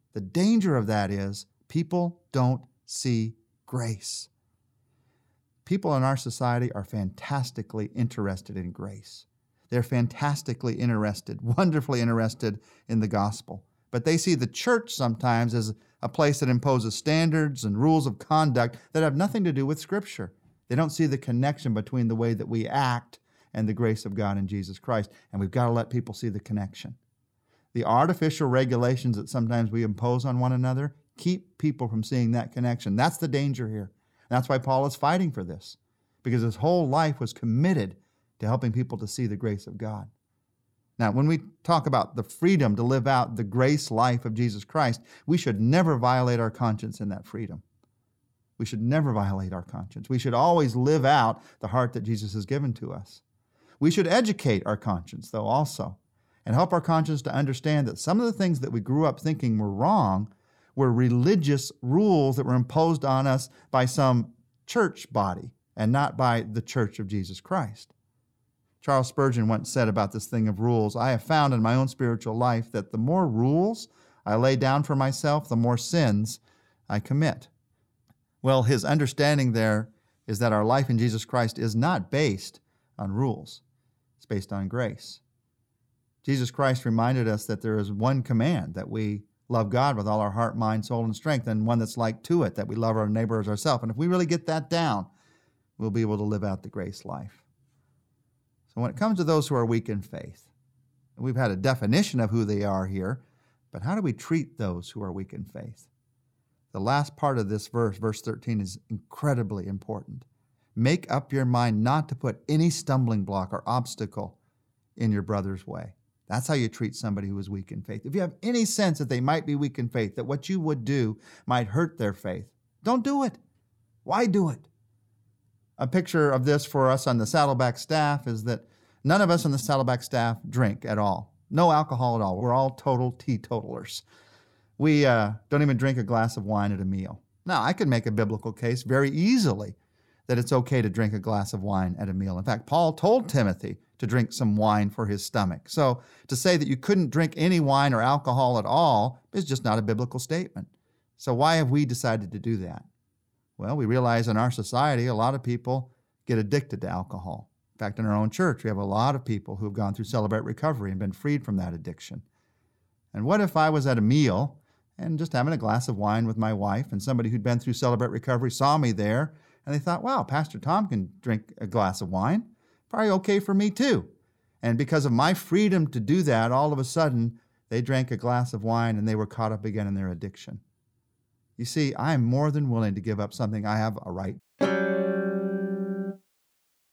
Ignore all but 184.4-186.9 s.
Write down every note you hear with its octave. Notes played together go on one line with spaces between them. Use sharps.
F#3 G3 C#4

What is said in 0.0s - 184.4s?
The danger of that is people don't see grace. People in our society are fantastically interested in grace. They're fantastically interested, wonderfully interested in the gospel. But they see the church sometimes as a place that imposes standards and rules of conduct that have nothing to do with Scripture. They don't see the connection between the way that we act and the grace of God in Jesus Christ. And we've got to let people see the connection. The artificial regulations that sometimes we impose on one another keep people from seeing that connection. That's the danger here. That's why Paul is fighting for this, because his whole life was committed to helping people to see the grace of God. Now, when we talk about the freedom to live out the grace life of Jesus Christ, we should never violate our conscience in that freedom. We should never violate our conscience. We should always live out the heart that Jesus has given to us. We should educate our conscience, though, also, and help our conscience to understand that some of the things that we grew up thinking were wrong were religious rules that were imposed on us by some church body and not by the church of Jesus Christ. Charles Spurgeon once said about this thing of rules I have found in my own spiritual life that the more rules I lay down for myself, the more sins I commit. Well, his understanding there is that our life in Jesus Christ is not based on rules, it's based on grace. Jesus Christ reminded us that there is one command that we love God with all our heart, mind, soul, and strength, and one that's like to it, that we love our neighbor as ourselves. And if we really get that down, we'll be able to live out the grace life. So when it comes to those who are weak in faith, we've had a definition of who they are here, but how do we treat those who are weak in faith? The last part of this verse, verse 13, is incredibly important. Make up your mind not to put any stumbling block or obstacle in your brother's way. That's how you treat somebody who is weak in faith. If you have any sense that they might be weak in faith, that what you would do might hurt their faith, don't do it. Why do it? a picture of this for us on the Saddleback staff is that none of us on the Saddleback staff drink at all. No alcohol at all. We're all total teetotalers. We uh, don't even drink a glass of wine at a meal. Now, I could make a biblical case very easily that it's okay to drink a glass of wine at a meal. In fact, Paul told Timothy to drink some wine for his stomach. So to say that you couldn't drink any wine or alcohol at all is just not a biblical statement. So why have we decided to do that? Well, we realize in our society, a lot of people get addicted to alcohol. In fact, in our own church, we have a lot of people who have gone through Celebrate Recovery and been freed from that addiction. And what if I was at a meal and just having a glass of wine with my wife, and somebody who'd been through Celebrate Recovery saw me there, and they thought, wow, Pastor Tom can drink a glass of wine. Probably okay for me too. And because of my freedom to do that, all of a sudden, they drank a glass of wine and they were caught up again in their addiction. You see, I am more than willing to give up something I have a right